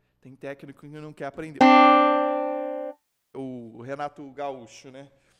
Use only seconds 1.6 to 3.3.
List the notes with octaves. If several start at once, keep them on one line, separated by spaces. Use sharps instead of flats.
C4 D4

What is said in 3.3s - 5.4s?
O Renato Gaúcho, né?